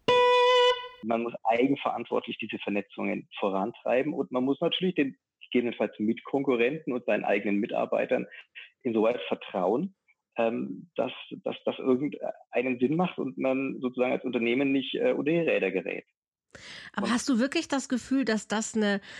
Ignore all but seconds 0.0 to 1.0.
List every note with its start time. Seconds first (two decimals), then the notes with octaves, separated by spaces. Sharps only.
0.09 B4